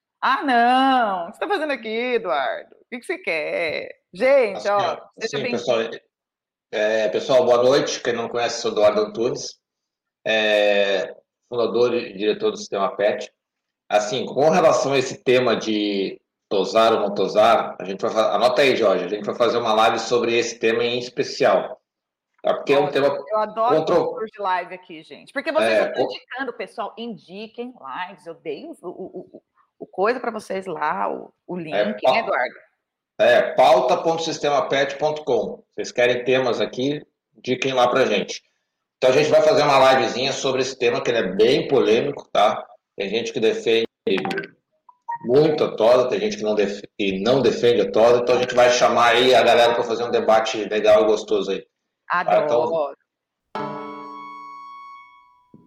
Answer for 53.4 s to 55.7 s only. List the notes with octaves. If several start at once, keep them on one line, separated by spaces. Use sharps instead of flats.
D3 G#3 A4 B5 C#6